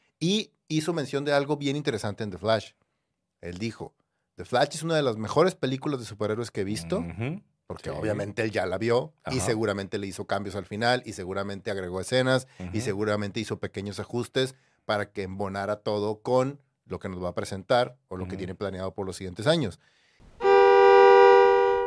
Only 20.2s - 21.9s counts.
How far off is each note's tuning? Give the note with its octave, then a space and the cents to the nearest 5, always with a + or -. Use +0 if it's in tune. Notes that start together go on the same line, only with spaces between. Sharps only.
G4 +10 B4 -40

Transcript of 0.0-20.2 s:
y hizo mención de algo bien interesante en The Flash. Él dijo, The Flash es una de las mejores películas de superhéroes que he visto. Porque Sí. obviamente él ya la vio y seguramente le hizo cambios al final y seguramente agregó escenas y seguramente hizo pequeños ajustes para que embonara todo con lo que nos va a presentar o lo que tiene planeado por los siguientes años.